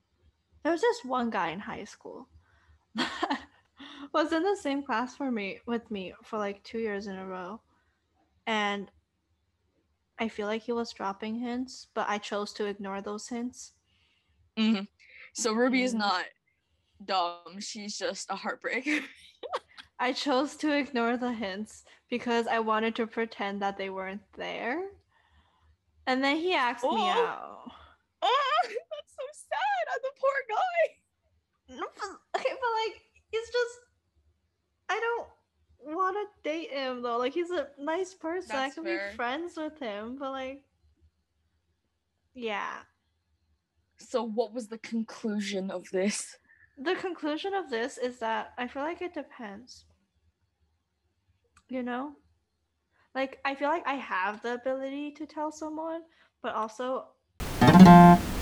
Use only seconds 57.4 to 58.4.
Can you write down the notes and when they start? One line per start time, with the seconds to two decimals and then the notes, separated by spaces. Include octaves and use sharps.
57.61 B2
57.67 D#3
57.73 F3
57.79 F#3
57.85 F3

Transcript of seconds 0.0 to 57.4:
there was this one guy in high school was in the same class for me with me for like two years in a row. And I feel like he was dropping hints, but I chose to ignore those hints. Mm-hmm. So Ruby is not dumb. She's just a heartbreaker. I chose to ignore the hints because I wanted to pretend that they weren't there. And then he asked oh. me out. Oh, that's so sad. I'm the poor guy. okay, but like, he's just. I don't want to date him though. Like, he's a nice person. That's I can fair. be friends with him, but like. Yeah. So, what was the conclusion of this? The conclusion of this is that I feel like it depends. You know? Like, I feel like I have the ability to tell someone, but also